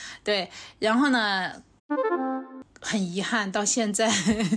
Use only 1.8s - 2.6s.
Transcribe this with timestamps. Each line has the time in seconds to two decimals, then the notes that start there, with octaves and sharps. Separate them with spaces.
1.90 D4
1.97 C5
2.04 A4
2.10 F4
2.17 C4